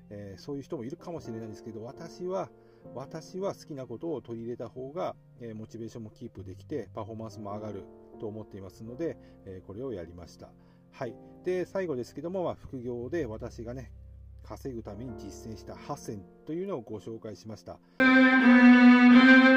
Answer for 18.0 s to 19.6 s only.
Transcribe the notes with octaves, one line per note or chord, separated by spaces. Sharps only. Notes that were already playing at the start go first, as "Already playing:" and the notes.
Already playing: C4
B3
C4